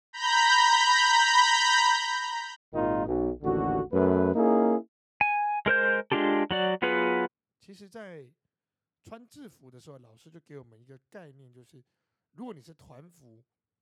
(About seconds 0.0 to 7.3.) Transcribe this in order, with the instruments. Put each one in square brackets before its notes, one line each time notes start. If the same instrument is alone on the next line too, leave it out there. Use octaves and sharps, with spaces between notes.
[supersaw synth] A#5 B5 G6
[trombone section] G#1 A#2 D#3 D#4 F4
B1
A1 D#2 D3 F#4
F#2 A3 B4
A#3 C#4 D#4 E4 G#4
[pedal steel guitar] G#5
G#3 A#4 C5 G6
G#3 D4 F4 G4 A4
F#3 F#4 D5
F#3 B3 F4 G#4 B4